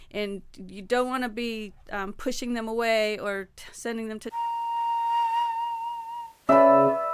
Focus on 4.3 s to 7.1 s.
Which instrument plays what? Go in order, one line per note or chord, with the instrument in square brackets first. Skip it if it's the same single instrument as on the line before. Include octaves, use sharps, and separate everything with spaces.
[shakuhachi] A#5
[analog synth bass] C#3 [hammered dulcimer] B4 E5 [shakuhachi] D5